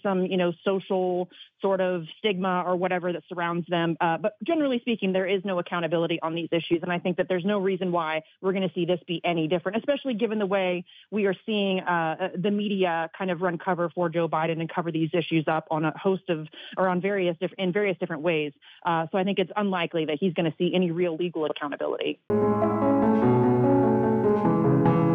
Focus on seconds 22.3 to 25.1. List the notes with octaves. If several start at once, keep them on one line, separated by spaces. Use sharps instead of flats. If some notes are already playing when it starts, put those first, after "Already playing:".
Already playing: A2 G#3
G#3
E4
C#4
A3
B2
B2
C#4
A3
A3
G#3
E3
C#3
E3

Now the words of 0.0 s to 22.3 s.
some you know social sort of stigma or whatever that surrounds them. Uh, but generally speaking, there is no accountability on these issues, and I think that there's no reason why we're going to see this be any different, especially given the way we are seeing uh, the media kind of run cover for Joe Biden and cover these issues up up on a host of or on various in various different ways. Uh, so I think it's unlikely that he's going to see any real legal accountability.